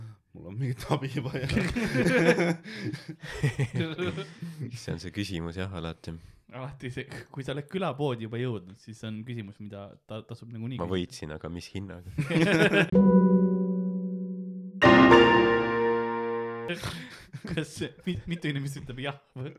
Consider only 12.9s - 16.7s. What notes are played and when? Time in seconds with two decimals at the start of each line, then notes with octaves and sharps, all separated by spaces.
12.92 F#3 G3 B4
14.82 C2 A#2 C4 D5 A#6 F7
15.10 A#2 A#4 A6 F7